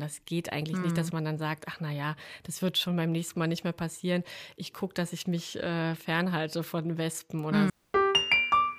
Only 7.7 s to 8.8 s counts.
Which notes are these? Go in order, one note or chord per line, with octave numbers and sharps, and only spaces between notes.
G4
F7
D7
D6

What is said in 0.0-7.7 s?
Das geht eigentlich mhm. nicht, dass man dann sagt, ach na ja, das wird schon beim nächsten Mal nicht mehr passieren. Ich gucke, dass ich mich äh, fernhalte von Wespen oder mhm.